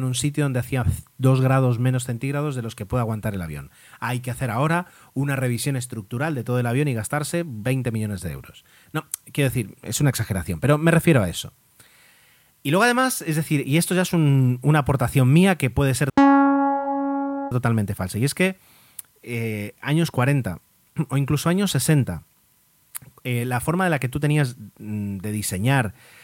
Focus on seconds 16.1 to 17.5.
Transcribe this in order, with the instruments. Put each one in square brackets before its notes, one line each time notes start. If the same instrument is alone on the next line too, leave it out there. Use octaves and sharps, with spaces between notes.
[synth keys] C#4